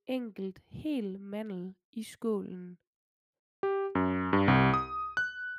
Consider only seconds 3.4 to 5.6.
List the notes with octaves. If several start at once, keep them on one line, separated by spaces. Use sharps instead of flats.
G4
F#2
G2
C2
D#6
F#6